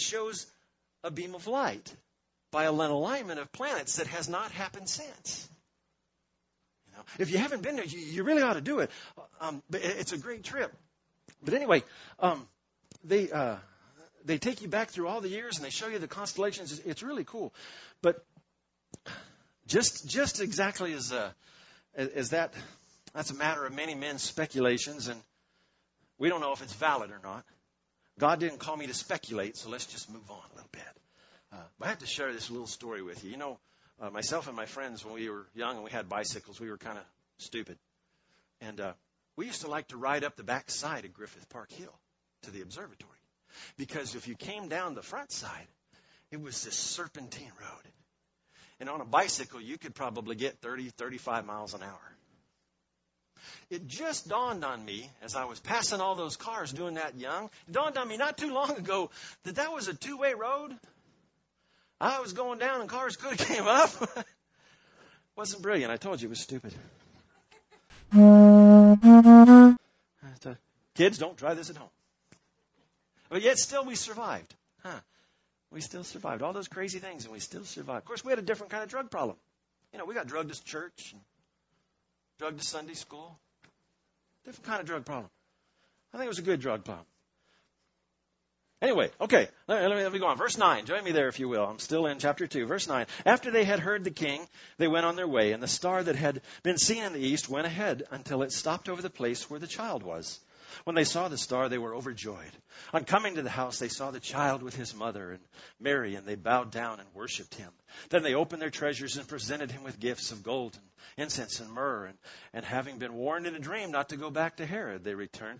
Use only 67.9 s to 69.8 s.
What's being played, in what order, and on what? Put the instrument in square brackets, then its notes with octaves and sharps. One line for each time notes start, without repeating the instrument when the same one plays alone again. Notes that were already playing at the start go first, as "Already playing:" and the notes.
[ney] G#3
A#3
A#3
B3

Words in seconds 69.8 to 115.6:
Kids, don't try this at home. But yet still we survived. Huh. We still survived. All those crazy things and we still survived. Of course, we had a different kind of drug problem. You know, we got drugged to church, drugged to Sunday school. Different kind of drug problem. I think it was a good drug problem. Anyway, okay, let me, let me, go on. Verse 9, join me there if you will. I'm still in chapter 2. Verse 9. After they had heard the king, they went on their way, and the star that had been seen in the east went ahead until it stopped over the place where the child was. When they saw the star, they were overjoyed. On coming to the house, they saw the child with his mother and Mary, and they bowed down and worshipped him. Then they opened their treasures and presented him with gifts of gold and incense and myrrh. And, and having been warned in a dream not to go back to Herod, they returned